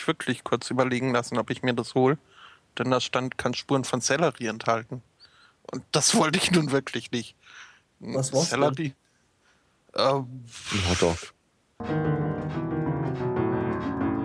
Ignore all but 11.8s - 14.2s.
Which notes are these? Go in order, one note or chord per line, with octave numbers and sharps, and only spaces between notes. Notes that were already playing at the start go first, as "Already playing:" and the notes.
Already playing: D#2 G#2
D#3 E3
D#2 D3
D3 G3
E2 D#3
B2 E3
E2 D#3
E2 C#3
C3 F#3
B2 F#3
A2 F#3
F2
D2
C#3
A2 C#3